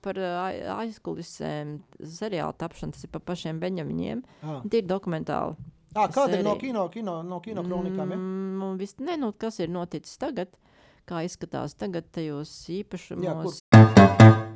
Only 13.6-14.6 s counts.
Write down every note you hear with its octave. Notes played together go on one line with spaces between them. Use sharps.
A2
G2
A2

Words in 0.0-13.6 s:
par aizkulisēm. Seriāla tapšana, tas ir par pašiem Beņamiņiem. Ah. Tie ir dokumentāli. Ah, kāda ir no kino, kino, no kino kronikām? Ja? Mm, vis, ne, nu, kas ir noticis tagad? Kā izskatās tagad tajos īpašumos. Jā, kur,